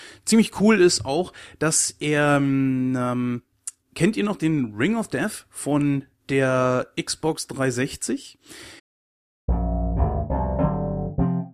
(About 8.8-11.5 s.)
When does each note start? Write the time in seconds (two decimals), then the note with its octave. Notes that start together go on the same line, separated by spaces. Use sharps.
9.48 A#1 F#2
9.96 G#1 D2 G2 C3
10.29 C2 F2 B2
10.60 G1 D3 F#3 C4
11.18 C3 F3 C4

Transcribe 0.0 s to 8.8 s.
Ziemlich cool ist auch, dass er, ähm, ähm, kennt ihr noch den Ring of Death von der Xbox 360?